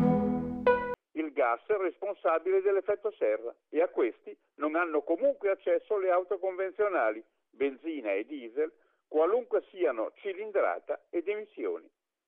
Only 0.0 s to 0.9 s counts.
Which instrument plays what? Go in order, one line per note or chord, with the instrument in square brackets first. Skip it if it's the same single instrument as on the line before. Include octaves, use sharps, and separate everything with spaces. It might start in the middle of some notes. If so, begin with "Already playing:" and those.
Already playing: [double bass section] E2 E3 G#3 B3 [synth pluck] G#4
[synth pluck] B4